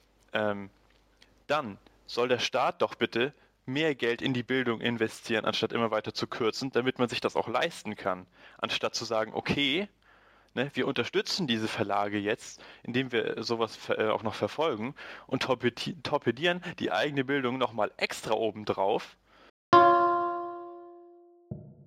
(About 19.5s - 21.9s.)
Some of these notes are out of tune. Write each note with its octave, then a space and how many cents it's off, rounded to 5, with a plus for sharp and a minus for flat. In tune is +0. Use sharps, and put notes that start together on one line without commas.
F4 -10 C#5 +5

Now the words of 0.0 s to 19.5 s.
ähm, dann soll der Staat doch bitte mehr Geld in die Bildung investieren, anstatt immer weiter zu kürzen, damit man sich das auch leisten kann. Anstatt zu sagen, okay, ne, wir unterstützen diese Verlage jetzt, indem wir sowas äh, auch noch verfolgen und torpedieren die eigene Bildung nochmal extra obendrauf.